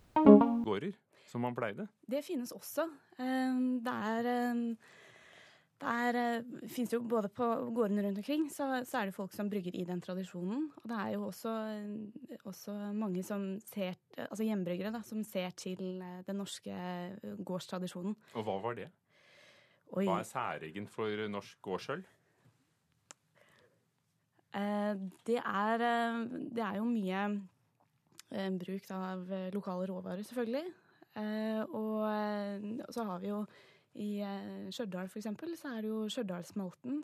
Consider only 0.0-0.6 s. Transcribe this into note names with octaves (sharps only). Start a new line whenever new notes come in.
D#4
G#3 C#4
A#3